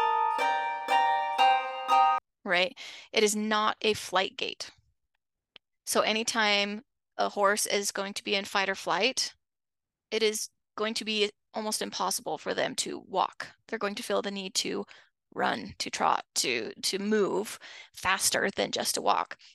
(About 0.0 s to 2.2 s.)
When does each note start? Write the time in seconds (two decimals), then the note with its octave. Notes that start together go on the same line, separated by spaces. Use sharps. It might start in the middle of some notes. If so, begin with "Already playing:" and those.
Already playing: A#4 D#5 A5
0.38 D5 G5 A#5
0.88 D5 G5 A#5
1.38 C5 G5 A#5 D#6
1.88 C5 G5 A#5 D#6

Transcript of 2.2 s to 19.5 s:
right? It is not a flight gait. So anytime a horse is going to be in fight or flight, it is going to be almost impossible for them to walk. They're going to feel the need to run, to trot, to to move faster than just a walk.